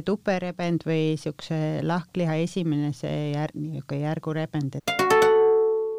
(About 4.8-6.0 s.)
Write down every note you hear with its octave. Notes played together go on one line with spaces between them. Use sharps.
F5
F#4
A4
F#5